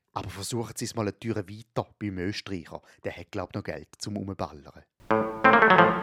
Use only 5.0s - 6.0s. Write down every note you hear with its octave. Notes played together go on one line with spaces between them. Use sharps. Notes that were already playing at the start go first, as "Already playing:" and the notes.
A2
A2 C4
A#3
A3
F#3
A2 F3